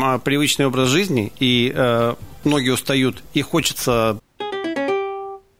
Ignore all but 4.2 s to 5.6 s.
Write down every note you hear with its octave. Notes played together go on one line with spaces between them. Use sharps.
G#4
G4
E4
C#4
G4